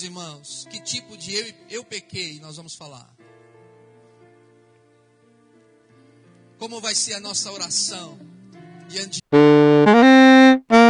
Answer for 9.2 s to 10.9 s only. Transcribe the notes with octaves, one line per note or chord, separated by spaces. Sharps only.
D3
G#3
A#3
C4
A#3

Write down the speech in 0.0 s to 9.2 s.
irmãos, que tipo de eu, eu pequei nós vamos falar? Como vai ser a nossa oração diante